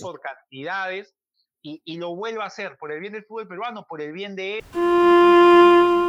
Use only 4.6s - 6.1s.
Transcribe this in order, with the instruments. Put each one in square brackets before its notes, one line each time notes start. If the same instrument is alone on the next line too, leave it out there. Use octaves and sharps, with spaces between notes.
[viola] F4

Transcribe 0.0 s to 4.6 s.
por cantidades. Y, lo vuelva a hacer por el bien del fútbol peruano, por el bien de